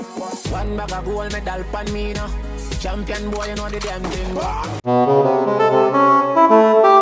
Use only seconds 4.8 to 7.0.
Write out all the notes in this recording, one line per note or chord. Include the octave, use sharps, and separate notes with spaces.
B2
C#3
C3
G#3
A4
C3
C#4
E4
A3
G4